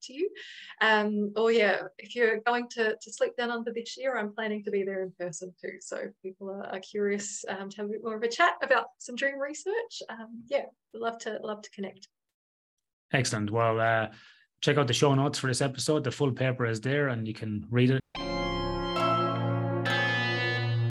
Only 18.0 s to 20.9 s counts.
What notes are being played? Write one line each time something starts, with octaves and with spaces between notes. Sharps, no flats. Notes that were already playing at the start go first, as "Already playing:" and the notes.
D1 F3 C#4 C6
A#2 E4 C#5 E5
B3 C4 G#4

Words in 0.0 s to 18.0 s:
to you. Um, or yeah, if you're going to to Sleep DownUnder this year, I'm planning to be there in person too. So if people are, are curious um, to have a bit more of a chat about some dream research. Um, yeah, love to love to connect. Excellent. Well, uh, check out the show notes for this episode. The full paper is there, and you can read it